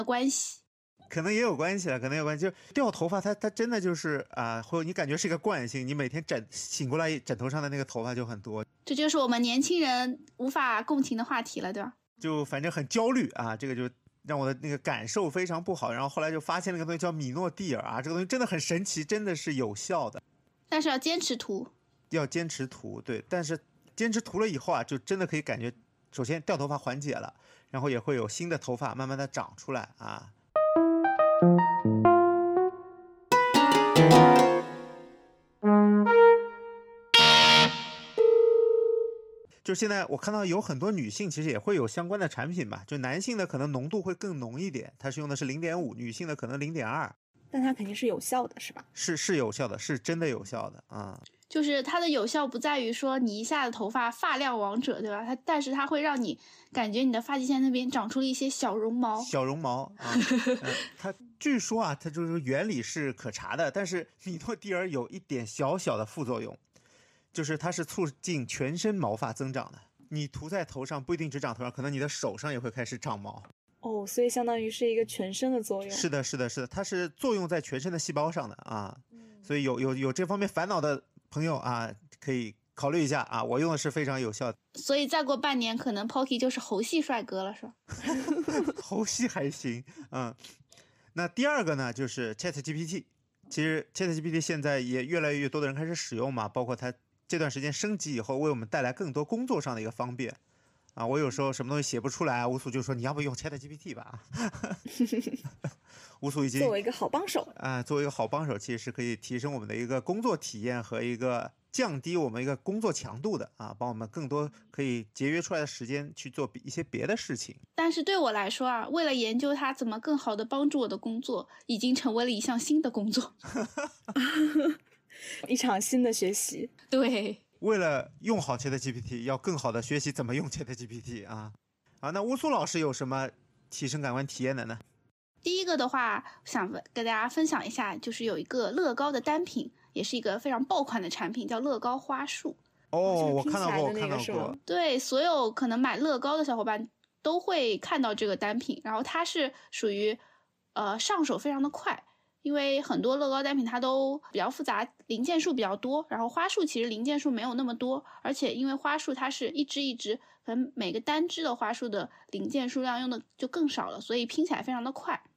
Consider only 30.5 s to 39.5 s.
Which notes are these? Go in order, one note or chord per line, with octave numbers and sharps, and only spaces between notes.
D#5
E4
G5
D#5
F3
A#5
A2
F4
F#4
B4
C#4 D4 A#5
G#4 D5
D#3 E3 D5
B3 C#4 F4 A#4
C5 C#5
G#3
A#4
D#2 A#4
A4 A#4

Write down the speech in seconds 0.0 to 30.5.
关系？可能也有关系了，可能有关系。就掉头发，它它真的就是啊，或、你感觉是一个惯性，你每天枕醒过来，枕头上的那个头发就很多，这就是我们年轻人无法共情的话题了，对吧？就反正很焦虑啊，这个就让我的那个感受非常不好。然后后来就发现了一个东西叫米诺地尔啊，这个东西真的很神奇，真的是有效的，但是要坚持涂。要坚持涂，对，但是坚持涂了以后啊，就真的可以感觉，首先掉头发缓解了，然后也会有新的头发慢慢的长出来啊。